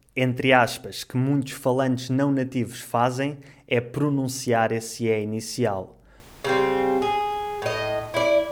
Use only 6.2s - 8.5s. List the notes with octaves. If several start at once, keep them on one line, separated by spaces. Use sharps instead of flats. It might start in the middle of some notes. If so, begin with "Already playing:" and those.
C#3 G3 C4
G#4
A2 D#5
E4 D5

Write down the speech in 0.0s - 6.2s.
entre aspas, que muitos falantes não nativos fazem é pronunciar esse E inicial.